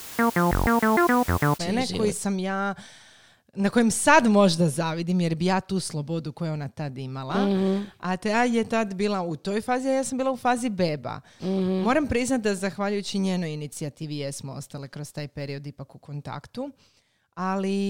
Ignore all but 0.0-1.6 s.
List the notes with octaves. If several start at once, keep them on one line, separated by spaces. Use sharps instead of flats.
A#3
F3
F#1
A#3
A3
F4
B3
F2
D3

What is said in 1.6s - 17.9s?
mene život. koji sam ja na kojem sad možda zavidim jer bi ja tu slobodu koju ona tad imala. Mhm. A Teja je tad bila u toj fazi, a ja sam bila u fazi beba. Mhm. Moram priznati da zahvaljujući njenoj inicijativi jesmo ostale kroz taj period ipak u kontaktu. Ali